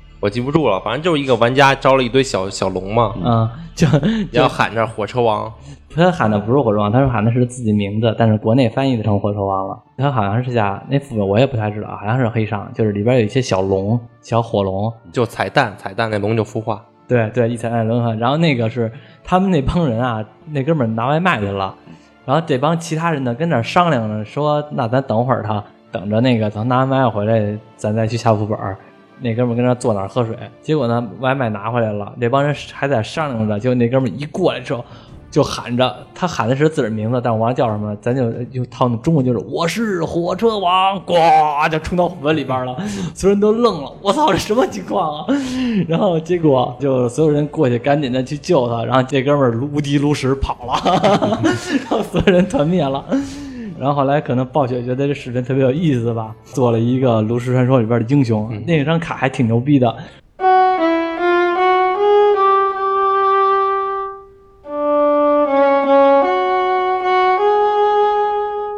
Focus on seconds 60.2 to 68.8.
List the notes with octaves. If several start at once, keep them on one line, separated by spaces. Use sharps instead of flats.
F#4
E4
F4
F#4
G#4
G4
G4
D4
C#4
C#4
F#4
F#4
G#4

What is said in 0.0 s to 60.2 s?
我记不住了，反正就是一个玩家招了一堆小小龙嘛，嗯，就然后喊着火车王，他喊的不是火车王，他说喊的是自己名字，但是国内翻译的成火车王了。他好像是叫那副本我也不太知道，好像是黑商，就是里边有一些小龙、小火龙。就彩蛋，彩蛋那龙就孵化。对对，一彩蛋轮换。然后那个是他们那帮人啊，那哥们儿拿外卖去了，然后这帮其他人呢跟那儿商量着说，那咱等会儿他，等着那个等拿完外卖回来，咱再去下副本儿。那哥们儿跟那坐那儿喝水，结果呢外卖拿回来了，这帮人还在商量着，结果那哥们儿一过来之后。就喊着，他喊的是自个儿名字，但我忘了叫什么了。咱就就套那中文就是“我是火车王”，呱就冲到火盆里边了，所有人都愣了。我操，这什么情况啊？然后结果就所有人过去赶紧的去救他，然后这哥们儿无敌炉石跑了，然后所有人团灭了。然后后来可能暴雪觉得这视频特别有意思吧，做了一个《炉石传说》里边的英雄，那张卡还挺牛逼的，